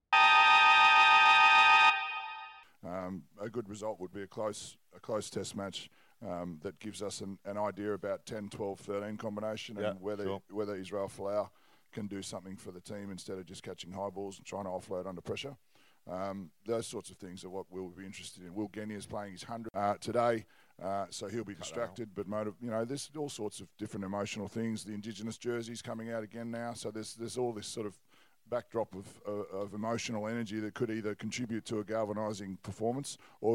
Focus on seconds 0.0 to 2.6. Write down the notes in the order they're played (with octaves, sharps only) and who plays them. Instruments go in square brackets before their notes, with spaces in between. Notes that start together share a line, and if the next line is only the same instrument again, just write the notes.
[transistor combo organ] G5 A5 A#5 D#6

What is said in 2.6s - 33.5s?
um, a good result would be a close a close Test match um, that gives us an, an idea about 10, 12, 13 combination Yeah, and whether sure. whether Israel Folau can do something for the team instead of just catching high balls and trying to offload under pressure. Um, those sorts of things are what we'll be interested in. Will Genia is playing his 100 uh, today, uh, so he'll be distracted, but motiv- you know, there's all sorts of different emotional things. The Indigenous jerseys coming out again now, so there's there's all this sort of backdrop of, uh, of emotional energy that could either contribute to a galvanising performance or